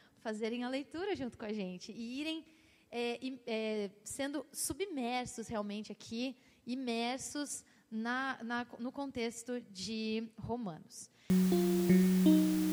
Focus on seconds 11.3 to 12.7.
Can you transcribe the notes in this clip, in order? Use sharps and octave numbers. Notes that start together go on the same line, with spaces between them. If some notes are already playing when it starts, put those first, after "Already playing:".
Already playing: F#3
F4
F#3
D#4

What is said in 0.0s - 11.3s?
fazerem a leitura junto com a gente e irem é, é, sendo submersos realmente aqui, imersos na, na, no contexto de Romanos.